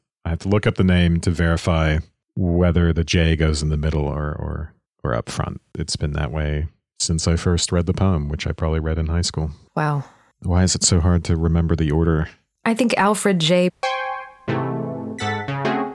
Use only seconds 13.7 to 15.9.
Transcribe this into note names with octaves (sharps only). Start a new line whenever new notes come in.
C5 G5 G#5 C6 C#6
G#2 C3 E3 A3
G#2 A4 F#5 A6 B6
C#3
A3 C4 C#4 F#4 G#4